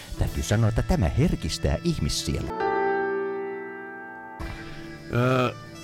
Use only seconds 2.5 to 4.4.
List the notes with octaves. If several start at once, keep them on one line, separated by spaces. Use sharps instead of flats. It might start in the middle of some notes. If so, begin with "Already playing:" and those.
Already playing: B2 F#3 E4 A4
G4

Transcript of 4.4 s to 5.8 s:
Äh,